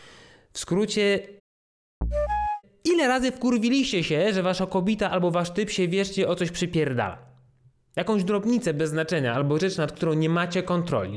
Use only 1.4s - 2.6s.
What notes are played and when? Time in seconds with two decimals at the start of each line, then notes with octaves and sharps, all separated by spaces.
2.01 A#1
2.12 D5
2.28 G#5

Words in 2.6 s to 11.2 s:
ile razy wkurwiliście się, że wasza kobieta albo wasz typ się wierzcie o coś przypierdala? Jakąś drobnicę bez znaczenia albo rzecz, nad którą nie macie kontroli.